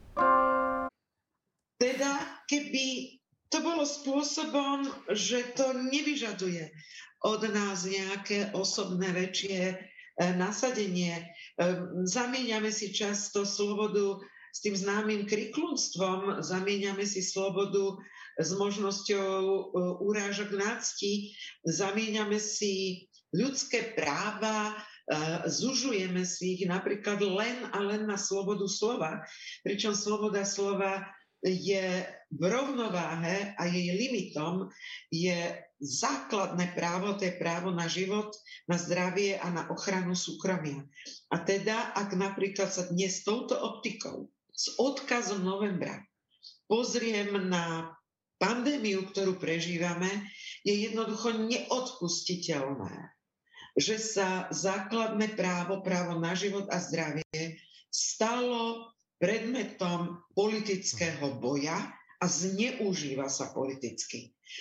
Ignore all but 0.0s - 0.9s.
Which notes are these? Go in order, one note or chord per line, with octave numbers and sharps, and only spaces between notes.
C4 F4 D5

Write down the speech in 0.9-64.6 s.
Teda, keby to bolo spôsobom, že to nevyžaduje od nás nejaké osobné väčšie e, nasadenie. E, zamieňame si často slobodu s tým známym kriklunstvom, zamieňame si slobodu s možnosťou e, urážok nácti, zamieňame si ľudské práva, zužujeme si ich napríklad len a len na slobodu slova, pričom sloboda slova je v rovnováhe a jej limitom je základné právo, to je právo na život, na zdravie a na ochranu súkromia. A teda, ak napríklad sa dnes touto optikou s odkazom novembra pozriem na pandémiu, ktorú prežívame, je jednoducho neodpustiteľné, že sa základné právo, právo na život a zdravie stalo predmetom politického boja a zneužíva sa politicky.